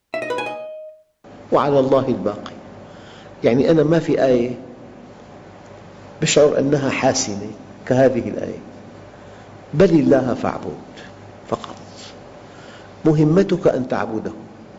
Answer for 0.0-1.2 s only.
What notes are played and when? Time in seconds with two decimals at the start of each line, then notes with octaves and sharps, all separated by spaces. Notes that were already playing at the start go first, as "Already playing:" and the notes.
0.14 E5
0.22 D#5
0.30 B4
0.38 G#5
0.46 D#5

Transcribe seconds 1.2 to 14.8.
وعلى الله الباقي. يعني أنا ما في آية بشعر أنها حاسمة كهذه الآية. بل الله فاعبد. مهمتك أن تعبده.